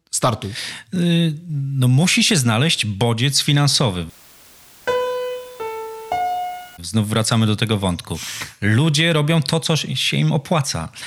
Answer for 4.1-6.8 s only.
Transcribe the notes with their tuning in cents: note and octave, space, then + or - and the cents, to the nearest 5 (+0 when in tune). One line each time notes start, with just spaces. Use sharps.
B4 +20
A4 +15
F#5 -45